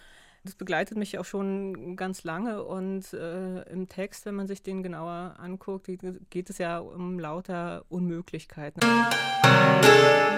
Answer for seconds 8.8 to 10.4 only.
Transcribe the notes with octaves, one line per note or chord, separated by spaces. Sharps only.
A#3
G5
C3 D#3 F#3 G3
G#3 D4 G4 A4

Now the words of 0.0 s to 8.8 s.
Das begleitet mich auch schon ganz lange und äh, im Text, wenn man sich den genauer anguckt, geht es ja um lauter Unmöglichkeiten.